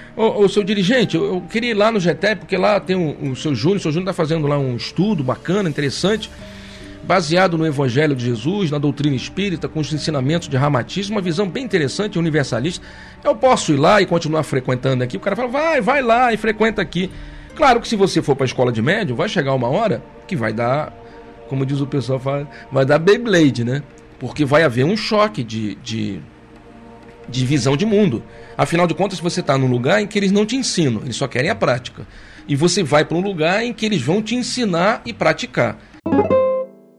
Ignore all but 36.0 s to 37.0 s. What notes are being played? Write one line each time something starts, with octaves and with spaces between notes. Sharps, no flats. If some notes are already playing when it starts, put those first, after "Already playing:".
E4
C#4
G#4
E5
C5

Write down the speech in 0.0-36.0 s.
ô, ô seu dirigente, eu, eu, queria ir lá no GTEB, porque lá tem o um, um, seu Júnior, o seu Júnior está fazendo lá um estudo bacana, interessante, baseado no Evangelho de Jesus, na doutrina espírita, com os ensinamentos de Ramatiz, uma visão bem interessante universalista. Eu posso ir lá e continuar frequentando aqui? O cara fala, vai, vai lá e frequenta aqui. Claro que se você for para a escola de médium, vai chegar uma hora que vai dar, como diz o pessoal, vai dar Beyblade, né? Porque vai haver um choque de, de, de visão de mundo. Afinal de contas, você está num lugar em que eles não te ensinam, eles só querem a prática. E você vai para um lugar em que eles vão te ensinar e praticar.